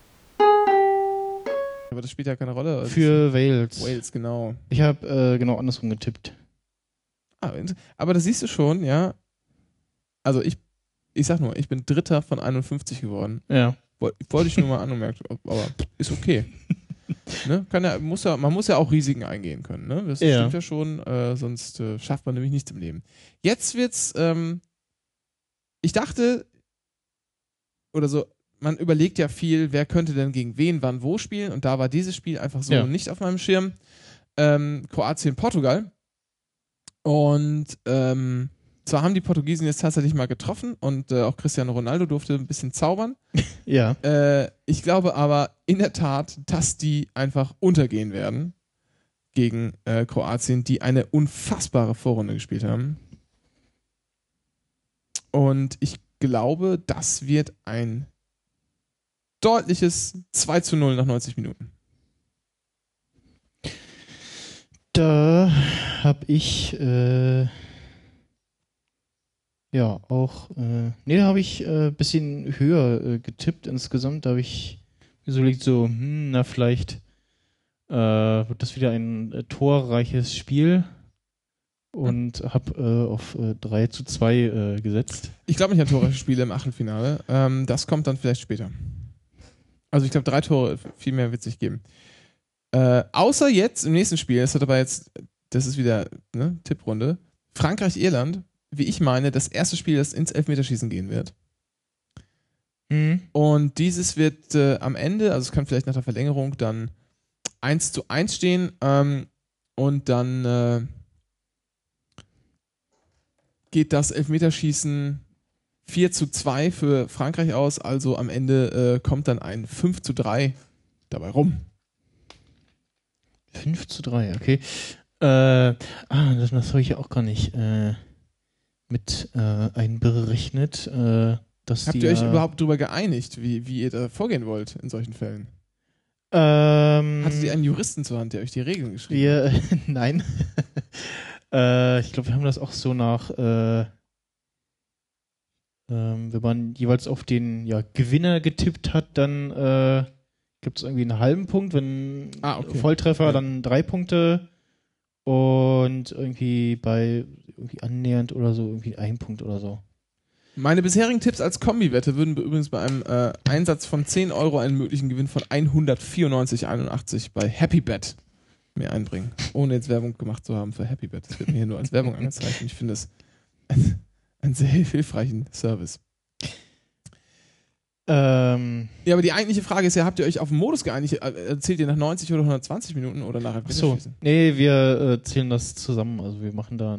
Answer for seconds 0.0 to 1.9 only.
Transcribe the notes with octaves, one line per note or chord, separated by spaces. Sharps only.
G#4
G4
C#5